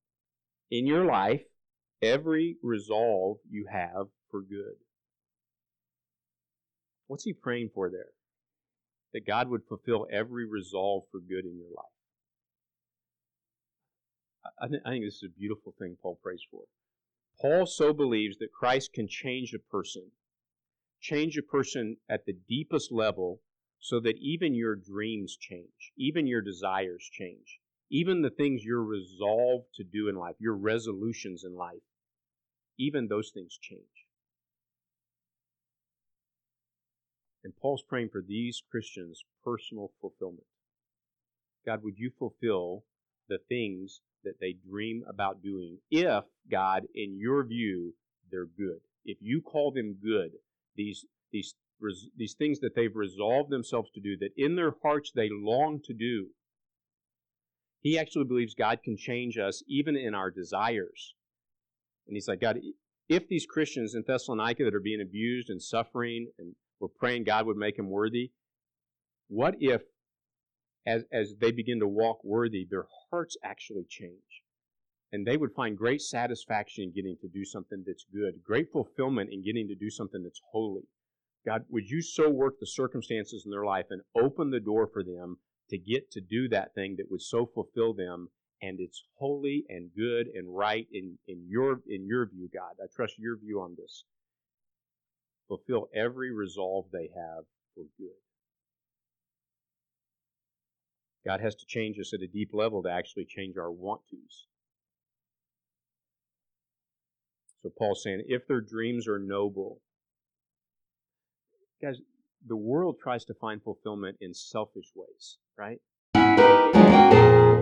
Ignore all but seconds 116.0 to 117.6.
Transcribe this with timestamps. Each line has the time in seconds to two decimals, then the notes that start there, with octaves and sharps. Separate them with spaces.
116.15 C#4 E4 F#5
116.37 D#4 G4 A#4 B4
116.73 D#2 F3 F#3 G#3 D4 F4
116.89 A#3 C#4 F#4 G5
117.11 F2 A#2 G#4 A#4 C5 A5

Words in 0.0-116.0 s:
in your life every resolve you have for good. What's he praying for there? That God would fulfill every resolve for good in your life. I, th- I think this is a beautiful thing Paul prays for. Paul so believes that Christ can change a person, change a person at the deepest level so that even your dreams change, even your desires change, even the things you're resolved to do in life, your resolutions in life, even those things change. And Paul's praying for these Christians' personal fulfillment. God, would you fulfill the things that they dream about doing if, God, in your view, they're good. If you call them good, these, these, these things that they've resolved themselves to do, that in their hearts they long to do, he actually believes God can change us even in our desires. And he's like, God, if these Christians in Thessalonica that are being abused and suffering, and we're praying God would make them worthy, what if as, as they begin to walk worthy, their hearts actually change. And they would find great satisfaction in getting to do something that's good, great fulfillment in getting to do something that's holy. God, would you so work the circumstances in their life and open the door for them to get to do that thing that would so fulfill them and it's holy and good and right in, in your in your view, God. I trust your view on this. Fulfill every resolve they have for good. God has to change us at a deep level to actually change our want tos. So Paul's saying, if their dreams are noble, guys, the world tries to find fulfillment in selfish ways, right?